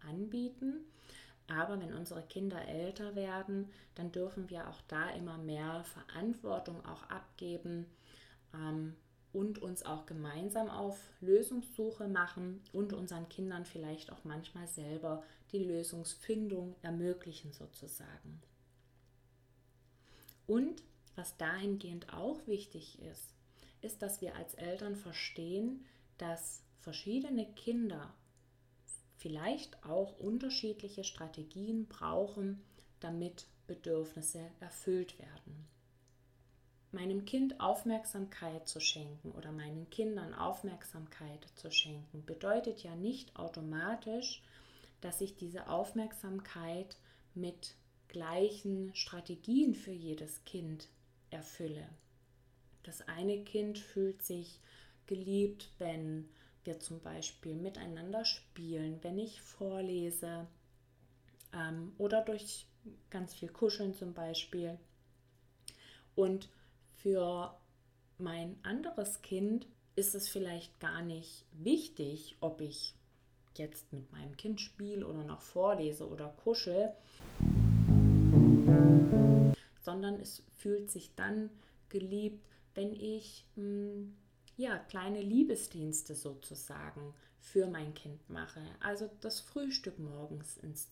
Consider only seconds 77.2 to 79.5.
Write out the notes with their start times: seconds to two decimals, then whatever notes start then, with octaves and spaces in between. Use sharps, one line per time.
77.40 D#1
77.55 A1
77.88 G#1 G#2
78.33 A#2 D3 D#3
78.67 B2 D3 E3
79.12 C#3 A3